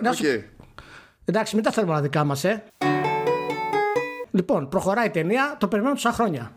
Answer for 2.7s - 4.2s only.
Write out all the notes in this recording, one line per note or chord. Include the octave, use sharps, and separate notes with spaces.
E2 D3 F#3 F#4
A4
B4
A4
G#4
B4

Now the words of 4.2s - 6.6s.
Λοιπόν, προχωράει η ταινία, το περιμένω τόσα χρόνια.